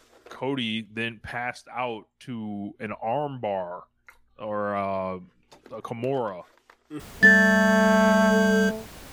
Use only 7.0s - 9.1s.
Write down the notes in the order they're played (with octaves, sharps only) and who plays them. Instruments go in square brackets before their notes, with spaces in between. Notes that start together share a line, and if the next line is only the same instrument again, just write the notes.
[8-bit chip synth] G3 A4 G6 [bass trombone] A3 [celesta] A6